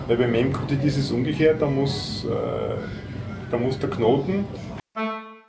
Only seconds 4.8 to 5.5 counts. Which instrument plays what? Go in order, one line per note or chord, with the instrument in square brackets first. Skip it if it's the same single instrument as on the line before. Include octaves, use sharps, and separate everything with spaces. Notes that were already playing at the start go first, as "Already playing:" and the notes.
[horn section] A3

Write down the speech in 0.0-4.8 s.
Weil beim MQTT ist es umgekehrt, da muss, äh, da muss der Knoten